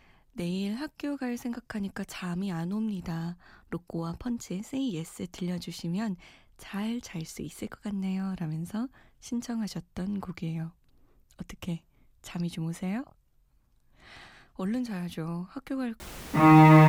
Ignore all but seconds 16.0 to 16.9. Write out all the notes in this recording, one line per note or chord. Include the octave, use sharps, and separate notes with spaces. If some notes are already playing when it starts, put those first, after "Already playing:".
D#3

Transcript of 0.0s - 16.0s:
내일 학교 갈 생각하니까 잠이 안 옵니다. 로꼬와 펀치의 Say Yes 들려주시면 잘잘수 있을 것 같네요. 라면서 신청하셨던 곡이에요. 어떻게 잠이 좀 오세요? 얼른 자야죠. 학교 갈